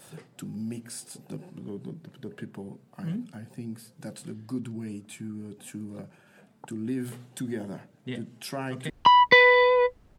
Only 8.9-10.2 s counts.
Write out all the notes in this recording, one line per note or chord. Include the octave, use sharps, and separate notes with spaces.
B5
B4